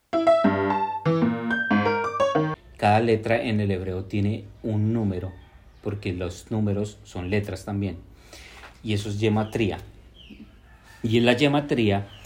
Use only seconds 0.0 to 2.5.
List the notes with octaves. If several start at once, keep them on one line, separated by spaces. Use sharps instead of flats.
E4
E5
G2
A5
E3
A#2
G6
G#2
A#4
D6
C#5
D#3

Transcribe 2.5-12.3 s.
cada letra en el hebreo tiene un número, porque los números son letras también. Y eso es gematría. Y en la gematría,